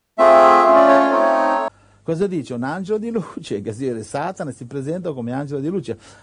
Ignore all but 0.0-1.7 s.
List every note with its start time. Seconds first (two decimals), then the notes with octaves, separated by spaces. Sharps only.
0.18 A3 C4 F4 G#4 E5
0.64 A3 C#4 F4
0.76 D5
0.88 C#5
1.00 C#5
1.10 A3 C4 D#4 C#5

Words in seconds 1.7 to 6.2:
cosa dice? Un angelo di luce, che si, Satana si presenta come angelo di luce.